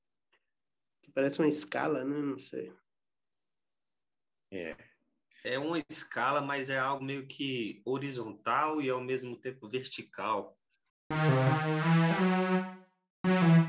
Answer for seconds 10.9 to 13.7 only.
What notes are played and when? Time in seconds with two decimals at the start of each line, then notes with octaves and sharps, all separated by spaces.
11.10 D#3
11.29 C3
11.46 D#3
11.82 E3
12.11 G3
12.18 F#3
13.24 F#3
13.42 E3